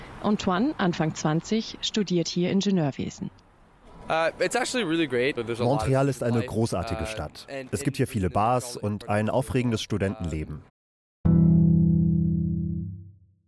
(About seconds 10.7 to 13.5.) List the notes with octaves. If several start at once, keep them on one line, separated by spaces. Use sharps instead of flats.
E2 G2 B2 E3